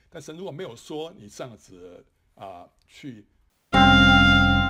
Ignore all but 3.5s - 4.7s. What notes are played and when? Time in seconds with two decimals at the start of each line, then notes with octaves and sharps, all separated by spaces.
3.74 F1 G3 C4 C#4 F5